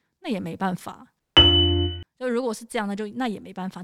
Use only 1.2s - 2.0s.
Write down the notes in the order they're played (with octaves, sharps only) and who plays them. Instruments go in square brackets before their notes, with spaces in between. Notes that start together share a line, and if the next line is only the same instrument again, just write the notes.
[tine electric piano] F2 D4 F4 [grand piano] F#7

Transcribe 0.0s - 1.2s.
那也没办法。